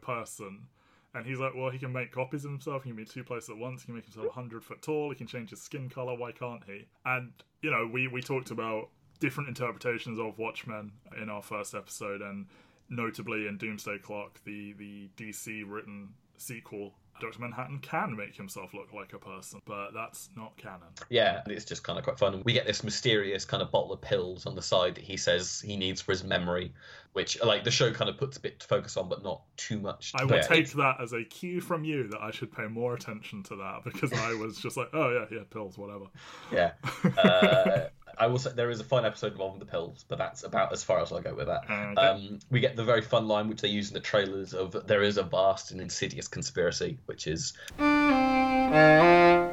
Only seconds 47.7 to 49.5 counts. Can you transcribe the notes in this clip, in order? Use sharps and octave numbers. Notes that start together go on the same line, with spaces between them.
D4
C4
D#3
F3